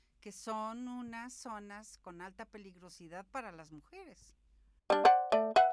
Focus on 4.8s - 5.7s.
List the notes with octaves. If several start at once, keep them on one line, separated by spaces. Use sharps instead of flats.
G3 D4
C5 D5 F#5
A3 D5
B4 E5 F#5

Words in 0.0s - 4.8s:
que son unas zonas con alta peligrosidad para las mujeres.